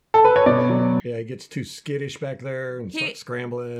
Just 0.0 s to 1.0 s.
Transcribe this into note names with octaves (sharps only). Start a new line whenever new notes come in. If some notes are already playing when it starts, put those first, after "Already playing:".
A4
B4
C#5
B2 D5
F#3